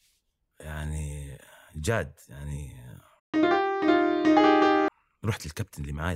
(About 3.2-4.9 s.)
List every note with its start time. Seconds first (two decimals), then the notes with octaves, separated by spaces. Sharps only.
3.34 D#4
3.43 F4
3.51 G4
3.82 D#4
3.88 F4
4.25 D#4
4.37 G#4
4.44 G4
4.62 G4